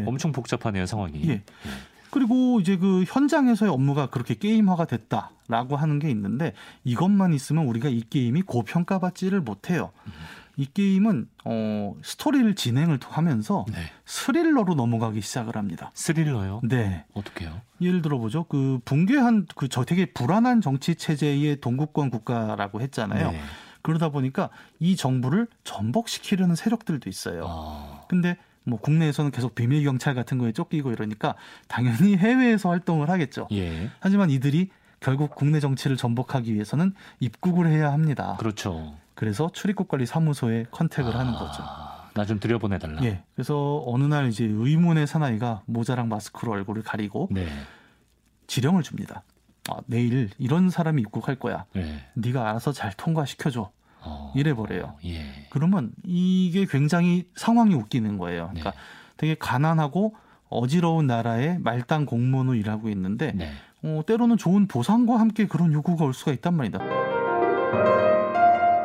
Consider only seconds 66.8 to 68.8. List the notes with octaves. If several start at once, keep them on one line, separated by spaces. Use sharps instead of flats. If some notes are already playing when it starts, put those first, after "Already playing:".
Already playing: C3 D#3 G3 G4
C5
A#4
F4
G4
C5
A#2 G3 D#5
C5
D#5
F5
F5